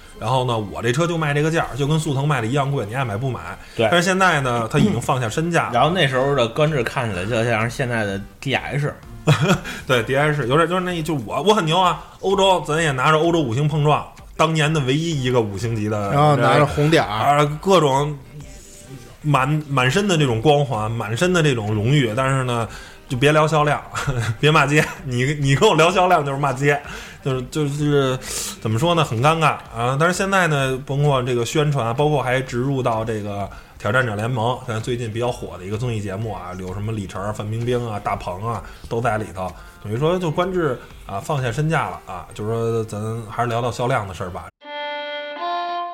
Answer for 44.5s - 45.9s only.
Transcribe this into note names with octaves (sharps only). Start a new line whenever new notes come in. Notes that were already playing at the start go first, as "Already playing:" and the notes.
D4
F4